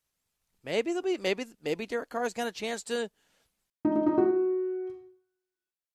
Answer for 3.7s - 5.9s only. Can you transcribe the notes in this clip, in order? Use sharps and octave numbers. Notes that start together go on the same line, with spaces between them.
D#4
D#4
D#4
F#4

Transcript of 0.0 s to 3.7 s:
maybe they'll be maybe maybe Derek Carr's got a chance to